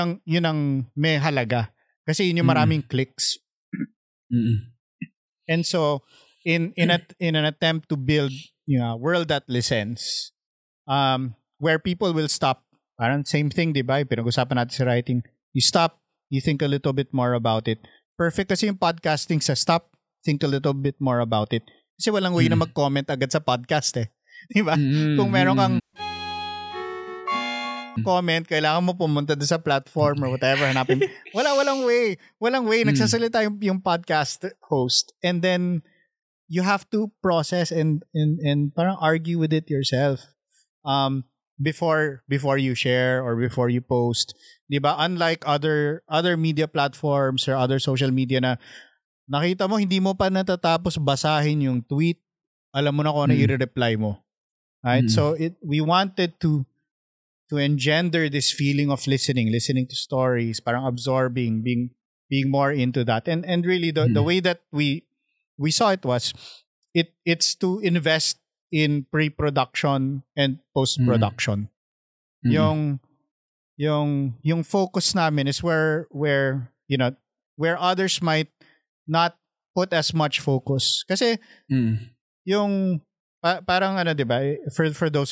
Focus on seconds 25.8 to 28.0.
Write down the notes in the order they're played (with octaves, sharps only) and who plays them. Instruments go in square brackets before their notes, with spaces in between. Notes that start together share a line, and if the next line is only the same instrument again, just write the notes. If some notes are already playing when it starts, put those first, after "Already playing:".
[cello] F2 [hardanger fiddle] G#4 G#5
[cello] F#4 A4
[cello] B3 D5 [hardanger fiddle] F5 G#5 [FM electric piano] C#6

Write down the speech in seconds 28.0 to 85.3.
Mm. comment, kailangan mo pumunta doon sa platform or whatever, hanapin. Wala, walang way. Walang way. Mm. Nagsasalita yung, yung podcast host. And then, you have to process and, and, and parang argue with it yourself. Um, before before you share or before you post. 'Di ba? Unlike other other media platforms or other social media na nakita mo hindi mo pa natatapos basahin yung tweet, alam mo na kung ano Mm. i-reply mo. Right? Mm. So it we wanted to to engender this feeling of listening, listening to stories, parang absorbing, being being more into that. And and really the the Mm. way that we we saw it was it it's to invest in pre-production and post-production. Mm. Yung yung yung focus namin is where where you know where others might not put as much focus. Kasi Mm. yung pa- parang ano 'di ba for for those